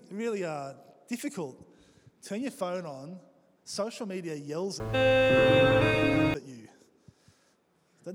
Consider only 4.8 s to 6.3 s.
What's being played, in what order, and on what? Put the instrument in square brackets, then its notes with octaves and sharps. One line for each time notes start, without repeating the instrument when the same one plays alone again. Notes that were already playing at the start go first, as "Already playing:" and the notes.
Already playing: [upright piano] A2
[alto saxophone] C4
[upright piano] C3
A2
D#3
C#3
A2
[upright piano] A2 [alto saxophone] D#4
[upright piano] C#3
D#3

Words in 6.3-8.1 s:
at you. Don't